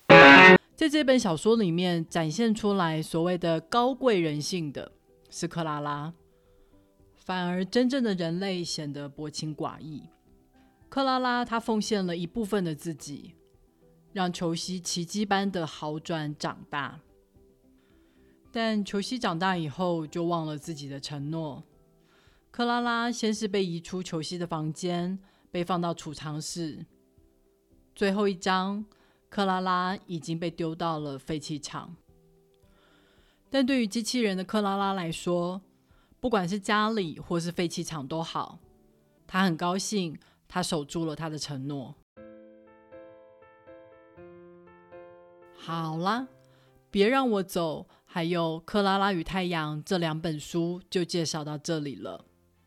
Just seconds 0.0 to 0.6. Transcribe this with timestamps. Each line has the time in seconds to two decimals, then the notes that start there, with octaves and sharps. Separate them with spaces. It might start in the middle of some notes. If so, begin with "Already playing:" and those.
0.11 E3 G#4 C#5
0.23 C#3
0.35 F#3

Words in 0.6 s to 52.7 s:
在这本小说里面展现出来所谓的高贵人性的是克拉拉，反而真正的人类显得薄情寡义。克拉拉她奉献了一部分的自己，让裘西奇迹般的好转长大。但裘西长大以后就忘了自己的承诺。克拉拉先是被移出裘西的房间，被放到储藏室。最后一章，克拉拉已经被丢到了废弃场。但对于机器人的克拉拉来说，不管是家里或是废弃场都好，他很高兴，他守住了他的承诺。好了。别让我走，还有《克拉拉与太阳》这两本书就介绍到这里了。